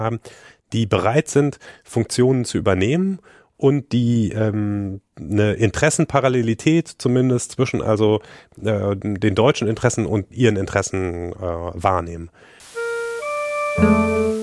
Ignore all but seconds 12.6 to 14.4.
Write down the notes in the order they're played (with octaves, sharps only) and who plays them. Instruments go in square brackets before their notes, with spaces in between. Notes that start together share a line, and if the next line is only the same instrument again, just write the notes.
[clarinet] A#4
[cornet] D5 [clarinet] D6
[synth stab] F2 G#3 [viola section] A3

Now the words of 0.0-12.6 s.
haben, die bereit sind, Funktionen zu übernehmen und die ähm, eine Interessenparallelität zumindest zwischen also äh, den deutschen Interessen und ihren Interessen äh, wahrnehmen.